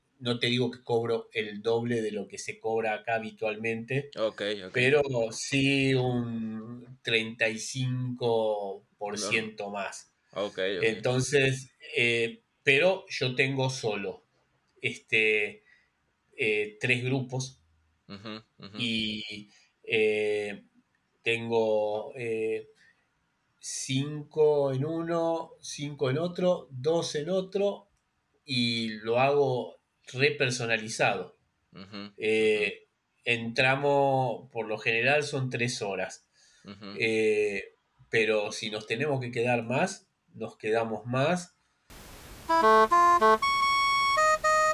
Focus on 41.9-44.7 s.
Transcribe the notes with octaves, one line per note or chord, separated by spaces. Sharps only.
E4
A3
F4
A3
C#6
C#6
D#5
D#5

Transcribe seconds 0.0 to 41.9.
no te digo que cobro el doble de lo que se cobra acá habitualmente, Ok, ok. pero sí un 35% más. Ok, ok. Entonces, eh, pero yo tengo solo este, eh, tres grupos y tengo eh, cinco en uno, cinco en otro, dos en otro y lo hago repersonalizado. ujú, Eh, entramos, por lo general son tres horas, ujú. Eh, pero si nos tenemos que quedar más, nos quedamos más.